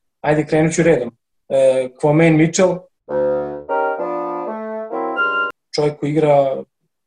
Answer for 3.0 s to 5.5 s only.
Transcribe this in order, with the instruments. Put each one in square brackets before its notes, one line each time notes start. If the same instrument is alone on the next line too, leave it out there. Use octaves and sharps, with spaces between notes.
[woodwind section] D2
C#4 D#4 G4 A#4
F3 B3 D4
A3
F#3 A#3 C4 E4
C#2 G2 C6 F6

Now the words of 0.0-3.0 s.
Ajde, krenut ću redom. Uh, Kwame Mitchell,